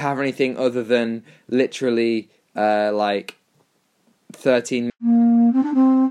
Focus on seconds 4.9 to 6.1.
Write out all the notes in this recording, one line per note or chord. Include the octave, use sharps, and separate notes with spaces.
A#3
C4
D4
C4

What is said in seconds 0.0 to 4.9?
have anything other than literally uh, like thirteen